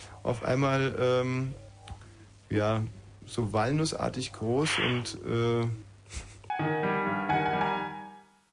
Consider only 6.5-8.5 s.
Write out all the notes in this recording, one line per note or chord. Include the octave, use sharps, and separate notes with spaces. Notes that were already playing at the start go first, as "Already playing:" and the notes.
Already playing: F#5 G#5
D#3
G3
G2
D#3 F#5 G#5
F#5 G#5
G3
G#5 A#5